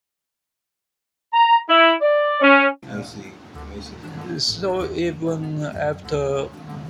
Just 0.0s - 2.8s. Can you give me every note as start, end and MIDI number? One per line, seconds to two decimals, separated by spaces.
1.33 1.57 82
1.69 1.93 64
2.02 2.40 74
2.41 2.65 61